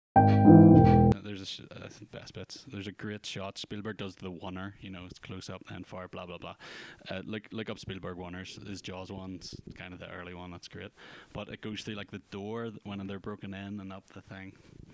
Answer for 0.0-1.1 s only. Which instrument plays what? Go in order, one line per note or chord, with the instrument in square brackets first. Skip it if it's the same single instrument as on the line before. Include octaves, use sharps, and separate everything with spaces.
[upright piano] G#1 G5
G#2 E3
E1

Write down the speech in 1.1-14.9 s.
There's a sh- uh, best bits. There's a great shot. Spielberg does the oneer. You know, it's close up and far. Blah blah blah. Uh, look look up Spielberg oneers. His Jaws one's kind of the early one. That's great. But it goes through like the door when they're broken in and up the thing.